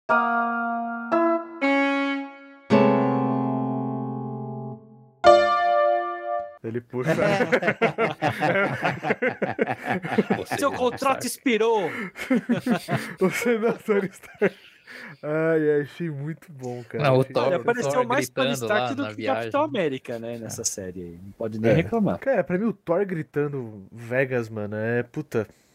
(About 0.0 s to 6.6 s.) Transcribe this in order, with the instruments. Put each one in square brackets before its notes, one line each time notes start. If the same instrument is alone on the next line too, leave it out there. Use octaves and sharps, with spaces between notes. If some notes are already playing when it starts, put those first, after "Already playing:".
[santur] A#3 F5 F#5 D#6
E4 E6
[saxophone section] C#4
[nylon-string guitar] C3 G#3 A3 B3 C#5 A5
[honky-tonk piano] F4 D5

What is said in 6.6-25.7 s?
Ele puxa. Você Seu não contrato expirou! você não, Tony Stark. Ai, achei muito bom, cara. Não, o Thor- Olha, o apareceu Thor mais Tony Stark lá do que viagem. Capitão América, né? Nessa série aí. Não pode nem É. reclamar. Cara, pra mim o Thor gritando Vegas, mano, é puta.